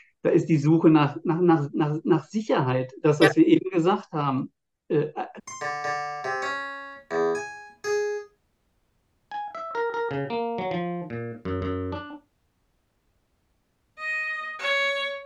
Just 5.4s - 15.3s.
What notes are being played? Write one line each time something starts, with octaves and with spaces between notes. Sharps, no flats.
C6
D3
D3
C3
C#4
E2
G#5
G#4
G#5
E5
A#4
A#4
C#3
A#3
F#3
F3
A#2
F#2
F#2
D4
D#5
C#5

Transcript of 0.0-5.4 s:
Da ist die Suche nach, nach, nach, nach, nach Sicherheit, das, was ja. wir eben gesagt haben. Äh,